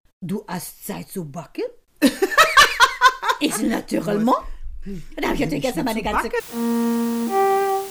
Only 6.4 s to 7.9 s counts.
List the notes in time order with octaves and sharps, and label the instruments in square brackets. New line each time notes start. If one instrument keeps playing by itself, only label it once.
[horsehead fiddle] A#3
G4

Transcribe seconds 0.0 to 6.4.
du hast Zeit zu backen? ich so, naturellement. Und da habe ich natürlich gestern meine ganze.